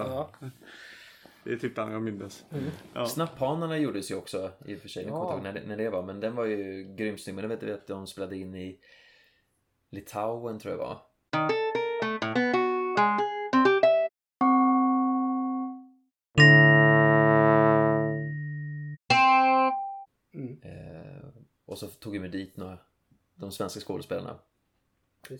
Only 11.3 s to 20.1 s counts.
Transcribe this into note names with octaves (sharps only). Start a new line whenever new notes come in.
D#3
A4
A#4
A3
A2
B3
F#4
G#3
G#4
C4
G4
E5
C4 F#5 C#6
A2 D3 A#6 F7
C4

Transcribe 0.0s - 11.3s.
Ja. Det är typ den jag minns. Ja. Snapphanarna gjordes ju också i och för sig. Jag kommer Ja. inte ihåg när, det- när det var. Men den var ju grymt snygg. Men jag vet att de spelade in i Litauen tror jag det var.